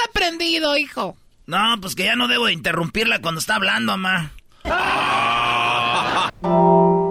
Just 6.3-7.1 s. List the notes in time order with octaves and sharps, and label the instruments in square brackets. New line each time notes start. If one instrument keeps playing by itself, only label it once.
[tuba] F3 [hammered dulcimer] G3 A#5 B5 [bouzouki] A3 E5 F5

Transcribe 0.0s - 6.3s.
aprendido, hijo? No, pues que ya no debo de interrumpirla cuando está hablando, mamá.